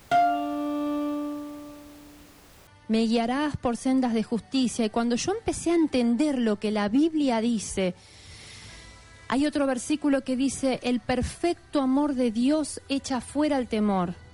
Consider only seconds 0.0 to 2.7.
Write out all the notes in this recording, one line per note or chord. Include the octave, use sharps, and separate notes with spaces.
D4 F5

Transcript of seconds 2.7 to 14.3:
Me guiarás por sendas de justicia. Y cuando yo empecé a entender lo que la Biblia dice, hay otro versículo que dice, el perfecto amor de Dios echa fuera el temor.